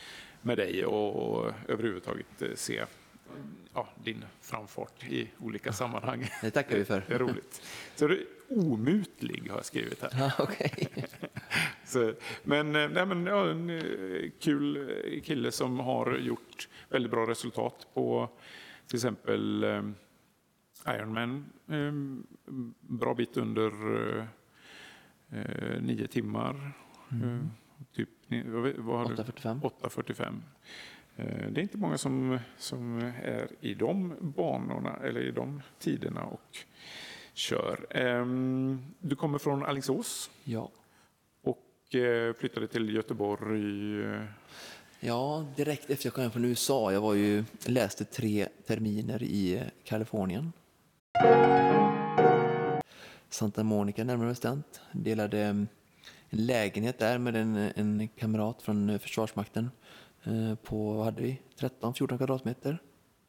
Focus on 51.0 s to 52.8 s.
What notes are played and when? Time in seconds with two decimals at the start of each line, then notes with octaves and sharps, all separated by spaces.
51.15 F5
51.20 C#3 F#3 A#3 F#5
51.32 G#5
51.44 F#5
51.57 G#5
51.69 D#3 G#3
52.17 C3 D#3 F#3 A#3 F#5
52.65 C#3